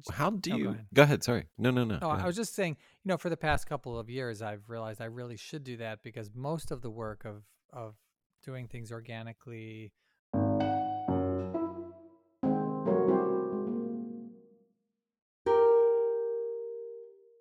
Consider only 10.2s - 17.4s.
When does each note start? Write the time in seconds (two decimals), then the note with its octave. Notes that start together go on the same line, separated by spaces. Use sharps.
10.33 G#1
10.60 F#5
11.08 F#2
11.54 E4
12.43 D#3 G#3 C4
12.85 F#3 G3 A3 F#4 A#4 C#5
13.08 G3 C4 E4 F#4 G4 C5
13.52 G#3
13.67 A#3
15.46 G4 A#4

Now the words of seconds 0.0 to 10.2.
how do oh, go you? ahead. Go ahead. Sorry. No, no, no. No, I was just saying, you know, for the past couple of years, I've realized I really should do that because most of the work of of doing things organically